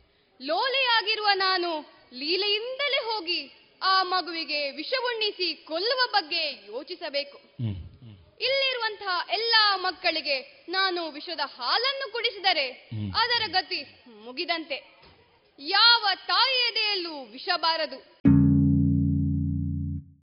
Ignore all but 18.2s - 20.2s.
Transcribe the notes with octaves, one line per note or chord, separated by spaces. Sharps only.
F2 D3 G#3 C#4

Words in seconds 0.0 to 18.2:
ಲೋಲೆಯಾಗಿರುವ ನಾನು ಲೀಲೆಯಿಂದಲೇ ಹೋಗಿ ಆ ಮಗುವಿಗೆ ವಿಷವುಣ್ಣಿಸಿ ಕೊಲ್ಲುವ ಬಗ್ಗೆ ಯೋಚಿಸಬೇಕು. ಇಲ್ಲಿರುವಂತಹ ಎಲ್ಲಾ ಮಕ್ಕಳಿಗೆ ನಾನು ವಿಷದ ಹಾಲನ್ನು ಕುಡಿಸಿದರೆ ಅದರ ಗತಿ ಮುಗಿದಂತೆ. ಯಾವ ತಾಯಿ ಎದೆಯಲ್ಲೂ ವಿಷ ಬಾರದು